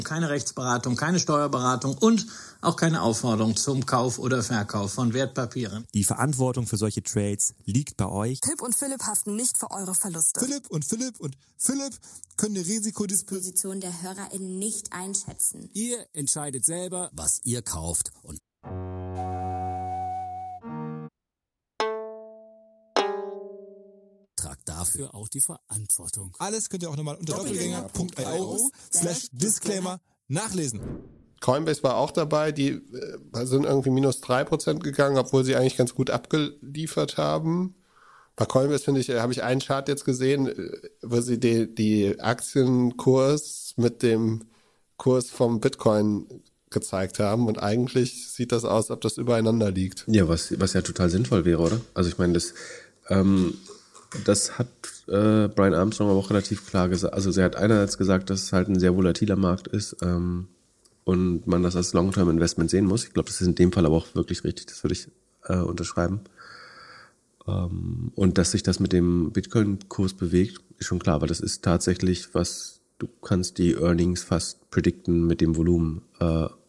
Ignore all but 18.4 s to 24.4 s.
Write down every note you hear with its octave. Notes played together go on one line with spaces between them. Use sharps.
F#2
F#5
D#3 A#3
A3
G3 G#3